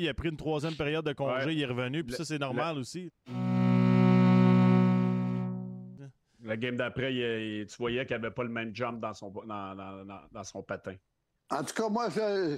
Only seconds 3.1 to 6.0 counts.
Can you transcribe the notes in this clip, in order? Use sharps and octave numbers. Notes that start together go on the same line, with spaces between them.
B2 F#3